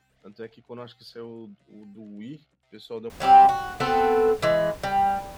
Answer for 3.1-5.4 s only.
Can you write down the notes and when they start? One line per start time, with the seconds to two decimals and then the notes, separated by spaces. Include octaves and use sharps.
3.20 F#3 G3 C4 G4
3.49 F#4
3.80 B3 C4 F#4 A4
4.42 E3 G#3
4.83 G3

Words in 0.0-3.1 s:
Tanto é que quando eu acho que saiu o, o do Wii, o pessoal deu